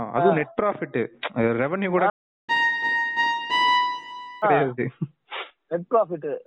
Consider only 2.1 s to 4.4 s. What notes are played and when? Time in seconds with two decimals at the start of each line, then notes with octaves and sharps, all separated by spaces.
2.50 A#5
2.83 A#5
3.17 A#5
3.51 B5